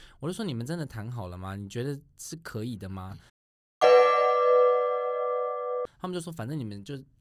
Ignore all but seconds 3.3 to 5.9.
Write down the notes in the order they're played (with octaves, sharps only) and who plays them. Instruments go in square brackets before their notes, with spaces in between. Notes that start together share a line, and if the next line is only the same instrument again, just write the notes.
[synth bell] B4 D5 D#5 F#5 D6